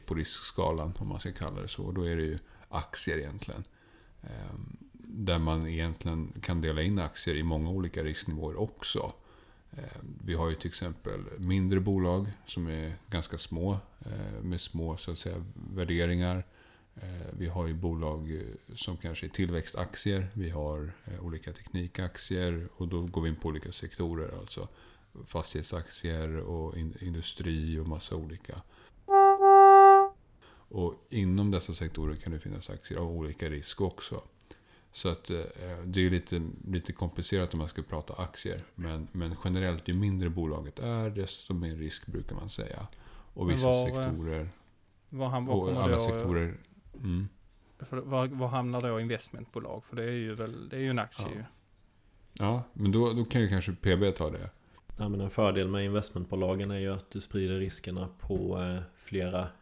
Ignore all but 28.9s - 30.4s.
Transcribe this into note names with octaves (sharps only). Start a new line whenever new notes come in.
G4
G4